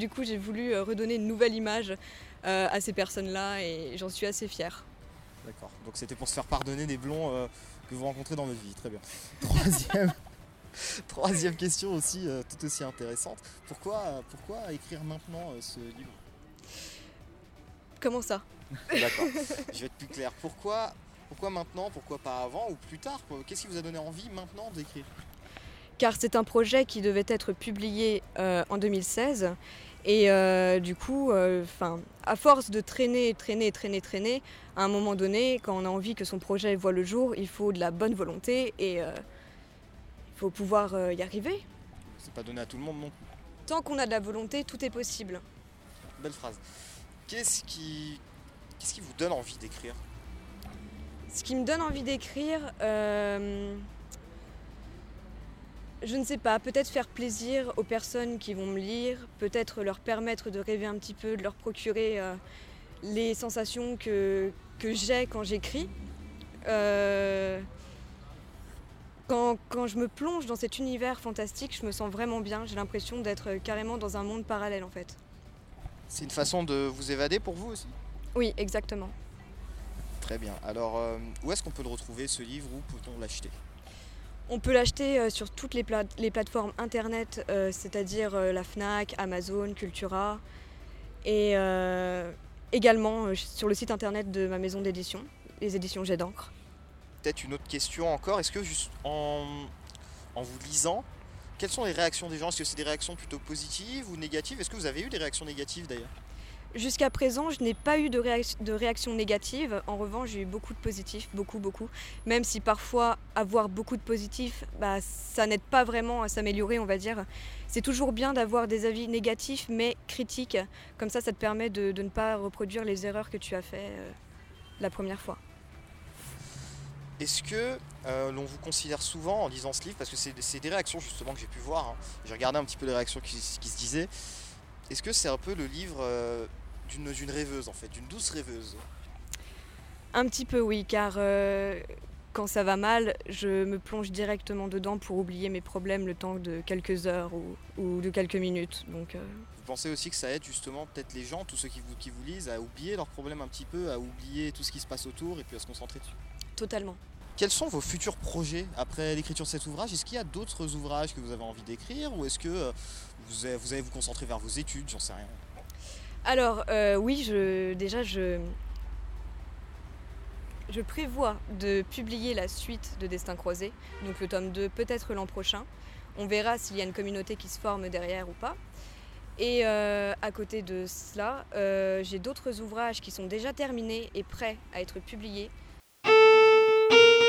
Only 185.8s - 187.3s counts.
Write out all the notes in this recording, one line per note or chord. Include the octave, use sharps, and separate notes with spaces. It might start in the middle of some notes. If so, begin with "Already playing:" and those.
A4
A#4